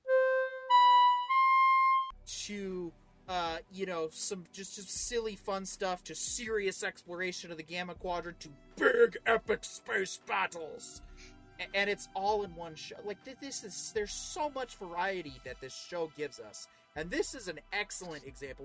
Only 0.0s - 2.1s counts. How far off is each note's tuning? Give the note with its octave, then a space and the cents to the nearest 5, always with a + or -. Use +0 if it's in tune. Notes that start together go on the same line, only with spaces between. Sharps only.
C5 -5
B5 -10
C6 +20